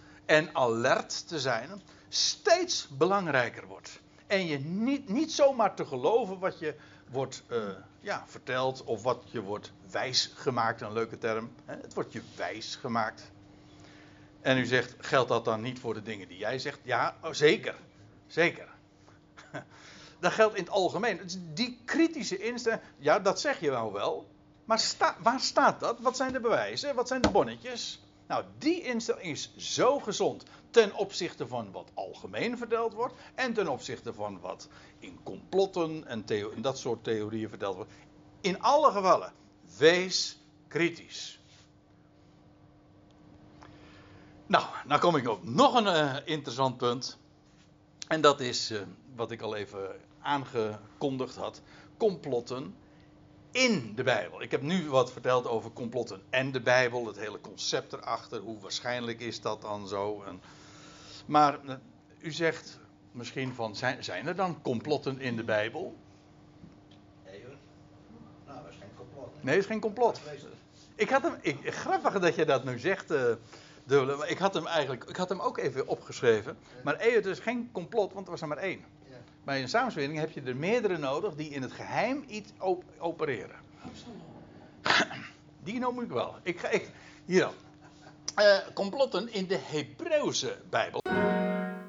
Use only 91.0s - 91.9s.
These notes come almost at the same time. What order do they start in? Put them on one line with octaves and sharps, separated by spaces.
F#4 A#3 F#3 G#3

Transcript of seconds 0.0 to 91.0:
en alert te zijn steeds belangrijker wordt. En je niet, niet zomaar te geloven wat je wordt uh, ja, verteld of wat je wordt wijs gemaakt, een leuke term. Het wordt je wijs gemaakt. En u zegt, geldt dat dan niet voor de dingen die jij zegt? Ja, oh, zeker. Zeker. Dat geldt in het algemeen. Die kritische instelling, ja, dat zeg je wel wel. Maar sta, waar staat dat? Wat zijn de bewijzen? Wat zijn de bonnetjes? Nou, die instelling is zo gezond ten opzichte van wat algemeen verteld wordt en ten opzichte van wat in complotten en, dat soort theorieën verteld wordt. In alle gevallen, wees kritisch. Nou, nou kom ik op nog een uh, interessant punt. En dat is uh, wat ik al even aangekondigd had: complotten in de Bijbel. Ik heb nu wat verteld over complotten en de Bijbel, het hele concept erachter. Hoe waarschijnlijk is dat dan zo? En, maar uh, u zegt misschien van: zijn, zijn er dan complotten in de Bijbel? Nee hoor. Nou, dat is geen complot. Nee, dat is geen complot. Ik had hem, ik, grappig dat je dat nu zegt. Uh, dubbele. Ik had hem eigenlijk, ik had hem ook even opgeschreven. Maar het is geen complot, want er was er maar één. Bij een samenswering heb je er meerdere nodig die in het geheim iets op opereren. Die noem ik wel. Ik ga, ik, hier dan. Uh, complotten in de Hebreeuwse Bijbel.